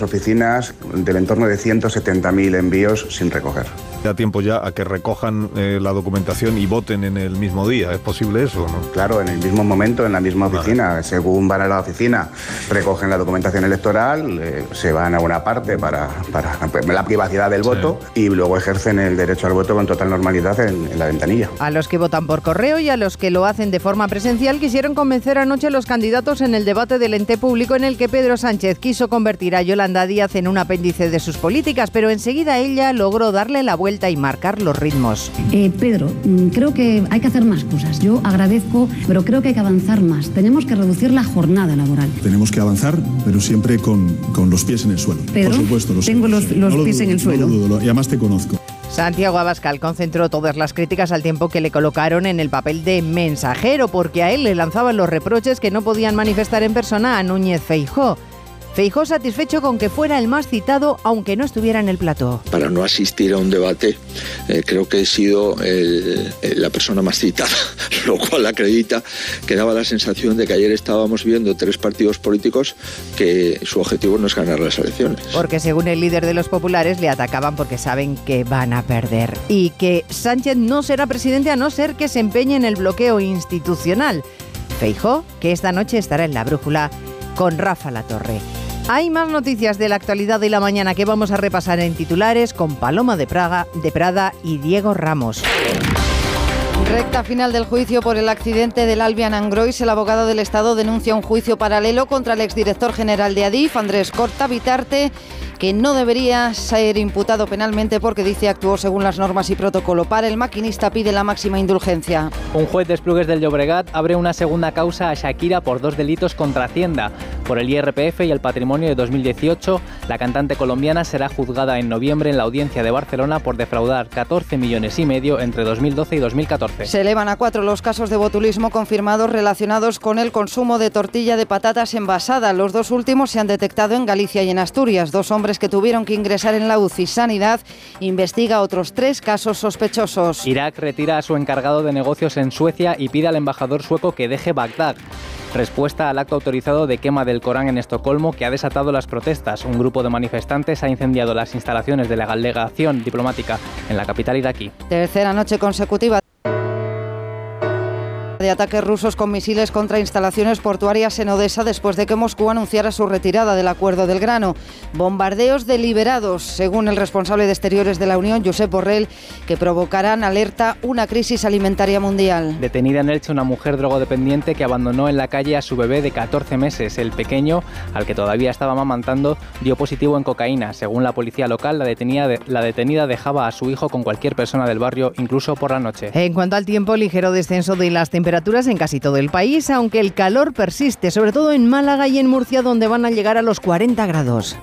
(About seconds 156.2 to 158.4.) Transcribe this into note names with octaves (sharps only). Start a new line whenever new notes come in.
A2 A3 D#4 F#4
A2 A3 D#4 F#4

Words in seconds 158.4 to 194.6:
de ataques rusos con misiles contra instalaciones portuarias en Odessa después de que Moscú anunciara su retirada del acuerdo del grano. Bombardeos deliberados, según el responsable de exteriores de la Unión, Josep Borrell, que provocarán alerta una crisis alimentaria mundial. Detenida en Elche una mujer drogodependiente que abandonó en la calle a su bebé de 14 meses. El pequeño, al que todavía estaba amamantando, dio positivo en cocaína. Según la policía local, la detenida, la detenida dejaba a su hijo con cualquier persona del barrio, incluso por la noche. En cuanto al tiempo, ligero descenso de las temperaturas en casi todo el país, aunque el calor persiste, sobre todo en Málaga y en Murcia, donde van a llegar a los 40 grados.